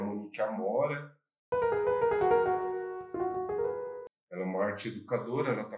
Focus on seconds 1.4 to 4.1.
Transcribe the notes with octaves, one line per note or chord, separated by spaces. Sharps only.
B4
A#4
G#4
B4
A#4
G#4
F#4
A#4
F#4
F4
F#4
F#4
G#4
A#4
B4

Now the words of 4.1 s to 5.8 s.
Ela é uma arte educadora, ela está